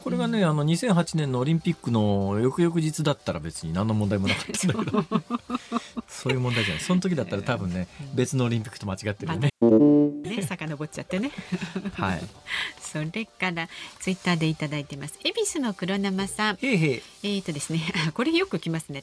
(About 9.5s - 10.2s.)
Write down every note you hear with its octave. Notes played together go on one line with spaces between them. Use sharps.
A#2
A2
D3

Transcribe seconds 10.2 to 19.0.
まね、遡っちゃってね。はい。それからツイッターでいただいてます。恵比寿の黒生さん。へへえっ、ー、とですね、これよく来ますね。